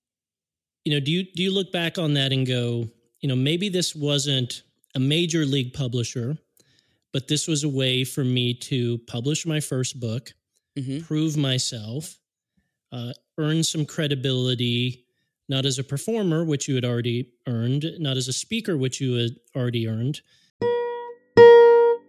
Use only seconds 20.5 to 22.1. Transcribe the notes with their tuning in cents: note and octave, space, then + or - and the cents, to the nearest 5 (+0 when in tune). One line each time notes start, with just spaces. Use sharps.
A#4 +45
A#4 +15